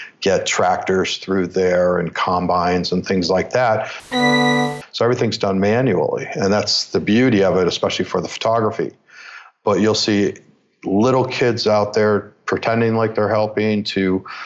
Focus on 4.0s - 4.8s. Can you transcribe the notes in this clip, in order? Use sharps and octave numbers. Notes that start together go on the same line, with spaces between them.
D3 B3 B6